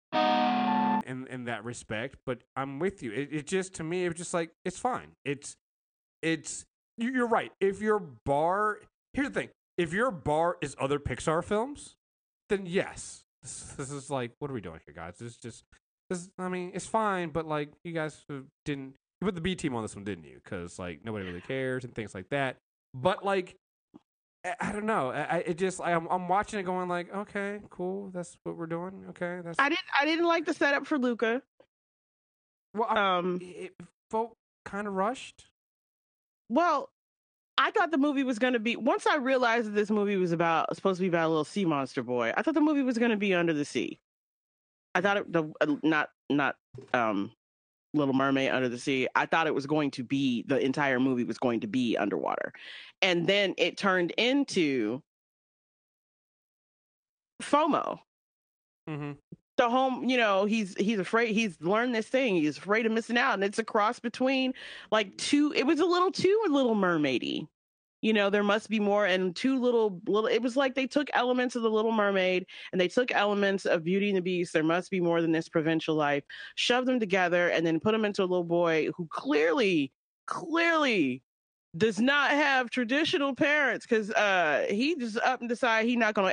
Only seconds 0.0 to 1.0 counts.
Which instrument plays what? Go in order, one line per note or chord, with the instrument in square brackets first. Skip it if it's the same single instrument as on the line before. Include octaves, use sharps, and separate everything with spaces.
[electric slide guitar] G#2 B3 F#5 [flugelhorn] D#4
[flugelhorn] A5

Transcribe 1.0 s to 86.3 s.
in in that respect. But I'm with you. It, it just to me, it's just like it's fine. It's it's you're right. If your bar, here's the thing: if your bar is other Pixar films, then yes, this, this is like what are we doing here, guys? This is just this. I mean, it's fine, but like you guys didn't you put the B team on this one, didn't you? Because like nobody really cares and things like that. But like. I I don't know. I, I- it just I'm, I'm watching it, going like, okay, cool. That's what we're doing. Okay, that's I didn't I didn't like the setup for Luca. well. I, Um it felt kind of rushed. Well, I thought the movie was going to be once I realized that this movie was about supposed to be about a little sea monster boy. I thought the movie was going to be under the sea. I thought it the uh, not not um Little Mermaid under the sea. I thought it was going to be the entire movie was going to be underwater. And then it turned into FOMO Mm-hmm. The home you know he's he's afraid he's learned this thing. He's afraid of missing out. And it's a cross between like two it was a little too a little mermaidy. You know there must be more and two little little it was like they took elements of the little mermaid and they took elements of beauty and the beast. There must be more than this provincial life. Shoved them together and then put them into a little boy who clearly clearly does not have traditional parents because uh he just up and decide he not gonna